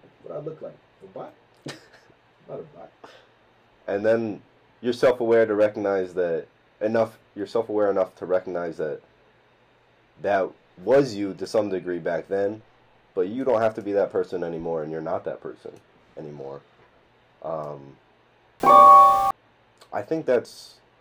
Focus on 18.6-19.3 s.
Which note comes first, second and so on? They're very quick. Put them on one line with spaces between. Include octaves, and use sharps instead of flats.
G5 C#6 D5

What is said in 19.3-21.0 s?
I think that's